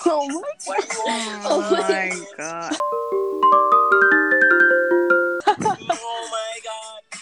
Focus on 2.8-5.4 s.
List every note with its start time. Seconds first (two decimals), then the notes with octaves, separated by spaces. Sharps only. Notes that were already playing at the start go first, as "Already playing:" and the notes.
Already playing: D5 C6
2.92 A#4
3.12 G4
3.32 D#4
3.43 C6
3.52 D5 D6
3.72 A#4 D#6
3.91 G4 F6
4.02 G6
4.11 D#4 A6
4.31 C5 A6
4.41 G6
4.51 F4 F6
4.60 G6
4.70 C5
4.91 F4
5.10 C5 F6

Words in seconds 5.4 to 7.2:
Oh my god.